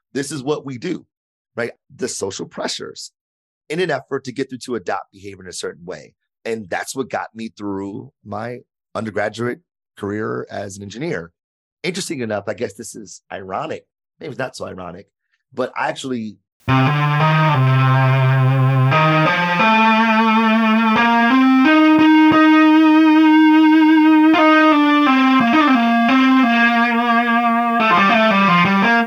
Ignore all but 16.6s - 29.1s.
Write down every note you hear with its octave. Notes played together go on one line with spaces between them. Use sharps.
C3
D3
D#3
D3
C3
D#3
F3
A3
A#3
C4
D#4
D#4
D#4
F4
D#4
D4
C4
A#3
D#4
D4
C4
A#3
C4
A#3
A3
F3
G3
A#3
A3
G3
F3
G3
A#3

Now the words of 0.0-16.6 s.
This is what we do. Right. The social pressures, in an effort to get through to adopt behavior in a certain way. And that's what got me through my undergraduate career as an engineer. Interesting enough, I guess this is ironic. Maybe it's not so ironic, but I actually